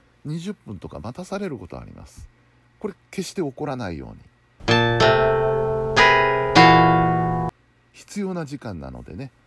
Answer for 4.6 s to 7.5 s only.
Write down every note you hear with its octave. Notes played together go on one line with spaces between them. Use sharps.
A#2 A5
C3 A3
C3 G#4 A#4 B4
A#2 E3 F#4 F5